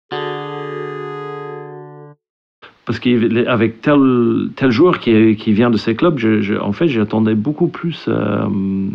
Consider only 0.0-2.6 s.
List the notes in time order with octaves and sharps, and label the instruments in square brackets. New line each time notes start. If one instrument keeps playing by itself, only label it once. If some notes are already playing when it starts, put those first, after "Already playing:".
[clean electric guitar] D3 [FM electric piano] F#4 A4 [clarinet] G#4